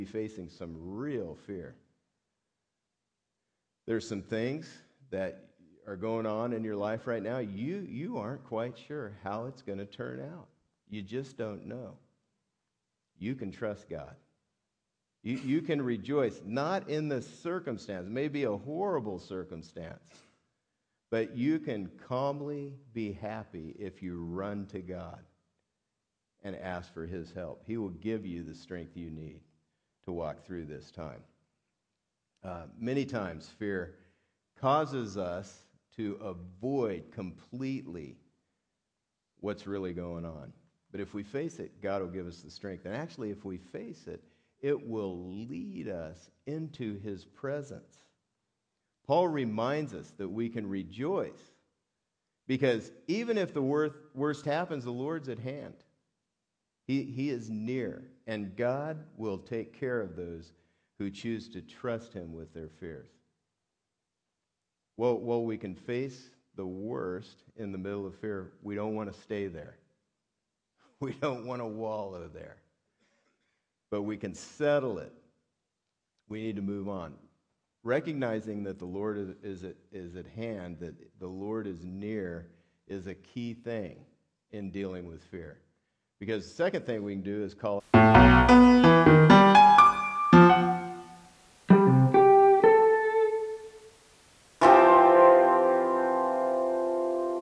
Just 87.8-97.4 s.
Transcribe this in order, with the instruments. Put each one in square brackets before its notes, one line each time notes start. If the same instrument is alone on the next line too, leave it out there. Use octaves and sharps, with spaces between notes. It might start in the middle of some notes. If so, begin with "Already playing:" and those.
[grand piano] A2
B1
B3
E3
D#3
G3
G#5
D6
F3
F#5
[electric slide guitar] G3
C3
G4
A4
[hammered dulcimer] E3 F3 C4 G4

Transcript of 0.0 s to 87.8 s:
facing some real fear. There's some things that are going on in your life right now, you, you aren't quite sure how it's going to turn out. You just don't know. You can trust God. You, you can rejoice, not in the circumstance, maybe a horrible circumstance, but you can calmly be happy if you run to God and ask for His help. He will give you the strength you need to walk through this time. Uh, many times, fear causes us to avoid completely what's really going on. But if we face it, God will give us the strength. And actually, if we face it, it will lead us into his presence. Paul reminds us that we can rejoice because even if the worst happens, the Lord's at hand. He, he is near, and God will take care of those who choose to trust him with their fears. Well, well, we can face the worst in the middle of fear. We don't want to stay there. We don't want to wallow there. But we can settle it. We need to move on. Recognizing that the Lord is, is, at, is at hand, that the Lord is near, is a key thing in dealing with fear. Because the second thing we can do is call